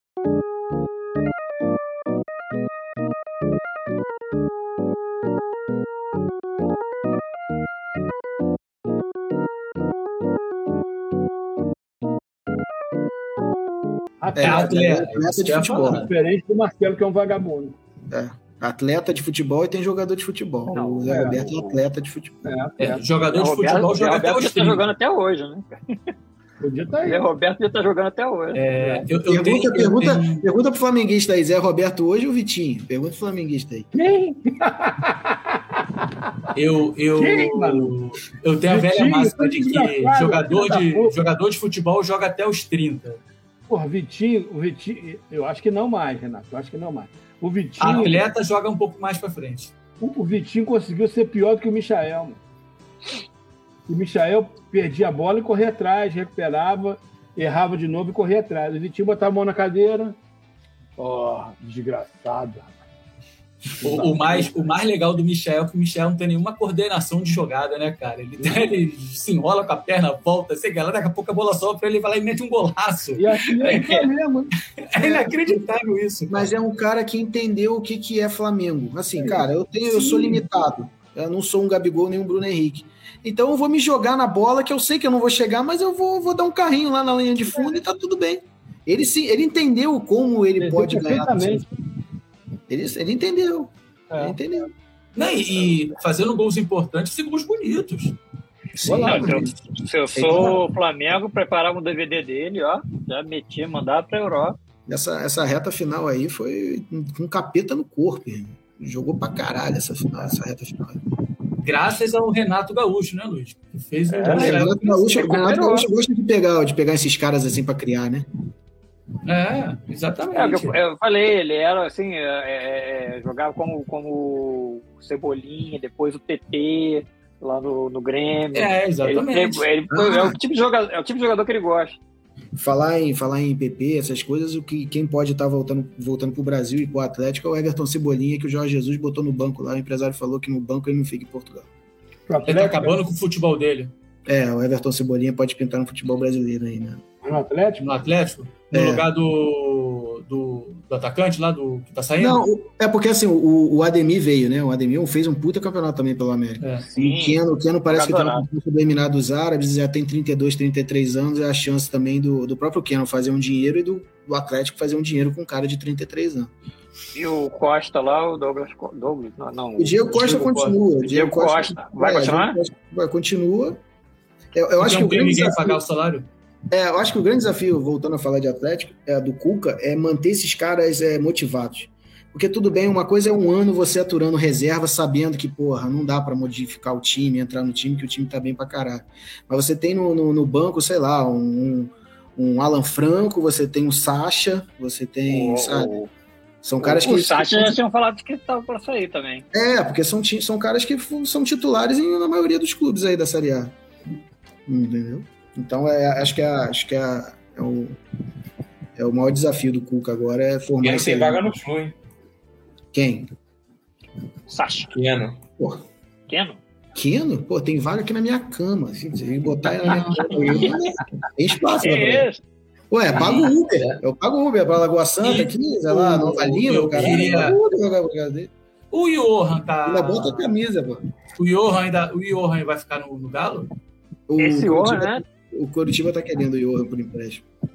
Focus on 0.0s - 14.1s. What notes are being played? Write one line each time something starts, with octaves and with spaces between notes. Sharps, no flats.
F#4
F2 D3 G#3 D4 G#4
D2 D3 F3 A#3
D2 D3 G#3 D4 D#5
F5
D#5
D5
G#2 F3 A#3 D4
A#2 F#3 B3 D#4 D5
D#5
F5
B2 G#3 B3 D#5
B2 A#3 D#4 D#5
D#5
D#5
D2 D3 F3 G#3 D5
D#5
F5
D#5
A#2 F#3 D4 D5
B4
A#4
A#4
D2 D3 G#3 D4 G#4
G#2 F#3 B3 D4
A#2 F#3 D4 A#4
G#4
A#4
B2 G#3 B3
F#2 D3 F#3 G#4
F#4
F#4
F2 F3 A#3 D4 G#4
G#4
A#4
B4
A#2 F#3 B3 D#4 D#5
D5
D#5
F5
D#2 D#3 A#3
F2 D3 F#3 D#5
B4
B4
F2 F3 B3 D4
A#2 F3 A#3 D#4 G#4
F#4
F#4
D3 F#3 B3 D#4 A#4
F2 D3 F3 B3 D#4 A#4
F#4
G#4
G#2 F3 B3 D4 A#4
G#4
F#4
F#2 D#3 G#3 D4
F#2 D3 F#3 B3
F#2 D#3 A#3 D4
B2 A#3 D#4
F#2 D3 G#3 B3 F5
F5
D#5
D5
D3 F3 A#3 D4 B4
A#2 F#3 D4 G#4
F#4
F4
D3 G#3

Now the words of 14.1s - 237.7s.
É, Atleta. atleta. atleta de futebol. falar. Diferente do Marcelo, que é um vagabundo. Atleta de futebol e tem jogador de futebol. Não, o Zé é, Roberto é atleta de futebol. É, É, atleta. jogador de Zé Roberto- futebol Zé joga até Roberto os já tá 30. jogando até hoje, né? Podia estar aí. Zé Roberto já tá jogando até hoje. É, eu, eu Pergunta, tenho, eu pergunta, tenho- pergunta pro flamenguista aí, Zé Roberto hoje ou Vitinho? Pergunta pro flamenguista aí. Eu, eu, eu tenho a velha máxima de que jogador de, jogador de futebol joga até os 30. Porra, Vitinho, o Vitinho, eu acho que não mais, Renato. Eu acho que não mais. O Vitinho, Atleta joga um pouco mais pra frente. o, o Vitinho conseguiu ser pior do que o Michael. mano. O Michael perdia a bola e corria atrás, recuperava, errava de novo e corria atrás. O Vitinho botava a mão na cadeira. Ó, desgraçado. O, o mais, o mais legal do Michel é que o Michel não tem nenhuma coordenação de jogada, né, cara? Ele, ele se enrola com a perna, volta, sei lá, daqui a pouco a bola sobe pra ele vai lá e mete um golaço. E assim é o Flamengo. É inacreditável isso. Mas é um cara que entendeu o que, que é Flamengo. Assim, cara, eu tenho, eu sou limitado. Eu não sou um Gabigol nem um Bruno Henrique. Então eu vou me jogar na bola, que eu sei que eu não vou chegar, mas eu vou, vou dar um carrinho lá na linha de fundo e tá tudo bem. Ele, sim, ele entendeu como ele Entendeu pode ganhar. Ele, ele entendeu. É. Ele entendeu. Não, e, e fazendo gols importantes e gols bonitos. Sim, lá, Não, se, eu, se eu sou o Flamengo, preparava um DVD dele, ó. Já metia, mandava pra Europa. essa, essa reta final aí foi com capeta no corpo. irmão. Jogou pra caralho essa, final, essa reta final. Graças ao Renato Gaúcho, né, Luiz? Que fez o É, O Renato Gaúcho. Renato Gaúcho gosta de pegar, de pegar esses caras assim pra criar, né? É, É, exatamente. eu, eu falei, ele era assim, é, é, é, jogava como, como Cebolinha, depois o TT lá no, no Grêmio. É, exatamente. ele- ele foi- é, o tipo de jogador, é o tipo de jogador que ele gosta. Falar em, falar em PP, essas coisas, o que quem pode estar voltando, voltando pro Brasil e pro Atlético é o Everton Cebolinha, que o Jorge Jesus botou no banco lá. O empresário falou que no banco ele não fica em Portugal. Ele tá Atlético, acabando com o futebol dele. É, o Everton Cebolinha pode pintar no futebol brasileiro aí, né? no Atlético, No Atlético, no É. lugar do, do, do atacante lá, do que tá saindo. Não, o- é porque assim, o, o Ademir veio, né? O Ademir fez um puta campeonato também pelo América. É. E o Sim, Keno, o Keno parece que tá Adorado. na proposta do Emirado dos Árabes, já tem 32, 33 anos, é a chance também do, do próprio Keno fazer um dinheiro e do, do Atlético fazer um dinheiro com um cara de 33 anos. E o Costa lá, o Douglas. Douglas não, não, O Diego Costa continua. O Diego Costa. Vai É, continuar? Diego Costa vai, continua. Eu, eu acho que o grande ninguém desafio, pagar o salário. é, eu acho que o grande desafio, voltando a falar de Atlético, é, do Cuca, é manter esses caras é, motivados. Porque tudo bem, uma coisa é um ano você aturando reserva, sabendo que, porra, não dá pra modificar o time, entrar no time, que o time tá bem pra caralho. Mas você tem no, no, no banco, sei lá, um, um Alan Franco, você tem um Sacha, você tem, O- sabe? o- São caras que. o Sacha já tinham falado que tava pra sair também. É, porque são, são caras que são titulares em, na maioria dos clubes aí da Série A. Entendeu? Então, é, acho que, é, acho que é, é o, é o maior desafio do Cuca agora é formar esse tem vaga no Flu, hein? Quem? Sacha. Keno. Porra, Keno? Keno? Pô, tem vaga aqui na minha cama. Assim, se botar ela na minha cama, tem espaço. né, É. Ué, paga o Uber. Eu pago o Uber pra Lagoa Santa aqui, sei lá, o- Nova Lima, o cara. queria-. O Johan tá. Ainda bota a camisa, pô. O Johan ainda. O Johan vai ficar no, no Galo? O Esse Curitiba- Orra, né? O Curitiba tá querendo o Johan por empréstimo.